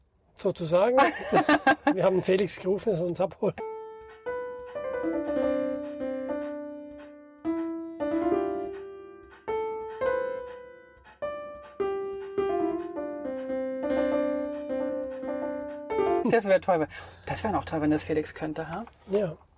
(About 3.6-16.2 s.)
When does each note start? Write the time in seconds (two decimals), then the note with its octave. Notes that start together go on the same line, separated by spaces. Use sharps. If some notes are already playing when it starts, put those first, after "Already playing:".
Already playing: A4
4.26 B4
4.75 D5
4.84 C5
4.93 B4
5.03 E4
5.13 D4
5.27 D4
5.36 C4
5.42 D4
6.00 C4
6.29 D4
7.45 E4
8.00 D4
8.11 E4
8.22 F4
8.32 G4
9.48 A4
10.01 C5
10.06 B4
11.22 D5
11.80 G4
12.38 G4
12.49 F4
12.60 E4
12.71 F4
12.96 D4
13.25 C4
13.49 C4
13.83 D4
13.90 C4
13.97 D4
14.12 D4
14.69 C4
14.80 D4
14.89 C4
15.22 C4
15.28 D4
15.42 D4
15.90 A4
15.98 G4
16.06 F4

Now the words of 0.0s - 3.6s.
Sozusagen. wir haben Felix gerufen, er soll uns abholen.